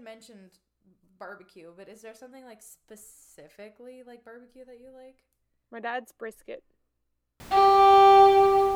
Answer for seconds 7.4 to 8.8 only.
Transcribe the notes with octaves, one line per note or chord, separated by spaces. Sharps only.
G4